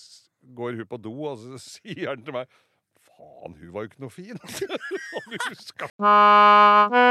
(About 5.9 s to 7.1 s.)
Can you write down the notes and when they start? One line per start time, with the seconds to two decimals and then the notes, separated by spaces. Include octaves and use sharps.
6.02 G#3
6.92 B3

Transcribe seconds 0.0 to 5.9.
går hun på do, og så sier han til meg Faen, hun var jo ikke noe fin! og ikke.